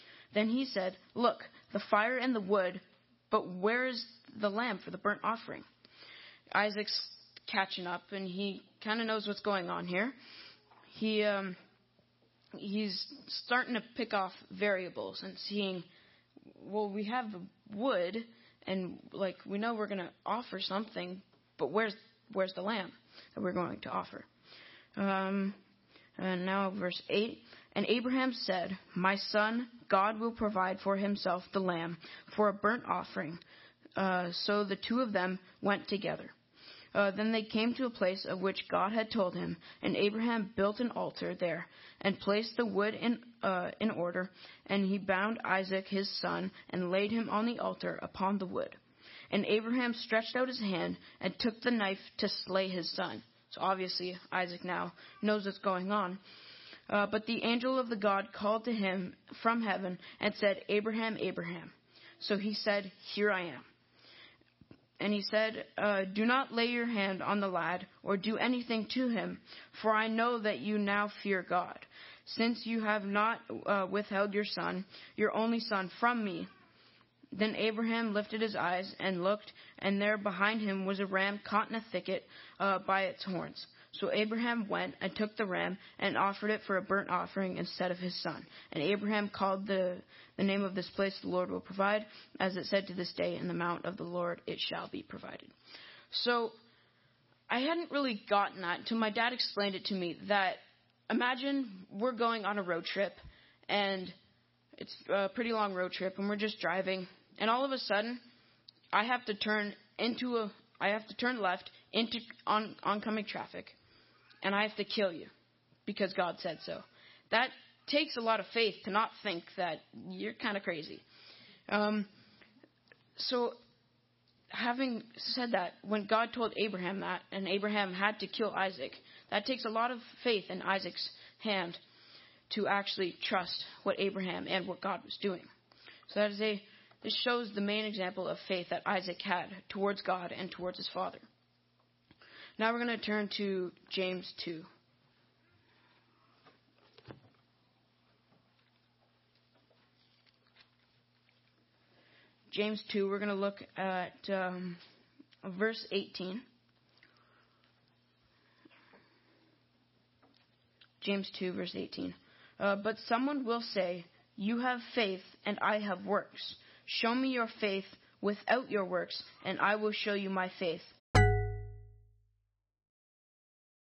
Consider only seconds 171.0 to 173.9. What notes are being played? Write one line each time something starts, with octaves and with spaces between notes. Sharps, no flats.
G1 G#2 G#4 F#5 F#6 B6